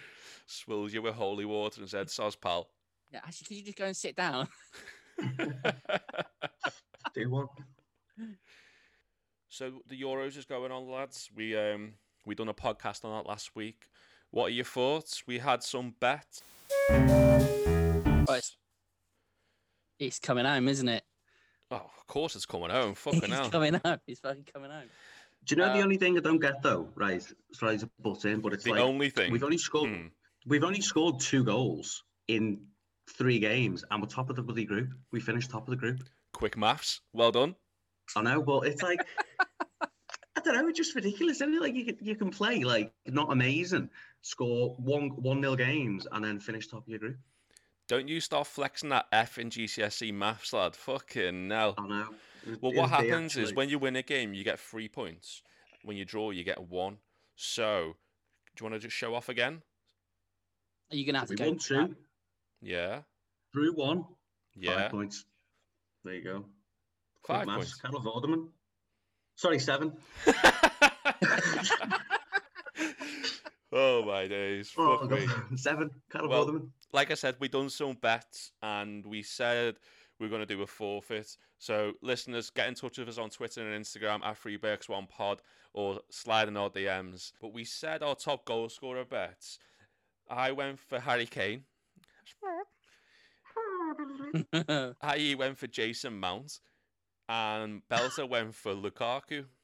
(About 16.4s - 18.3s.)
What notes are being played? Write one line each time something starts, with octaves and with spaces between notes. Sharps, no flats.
C#5
D2 C3
D5
G#4
E2
D#1 D2 D4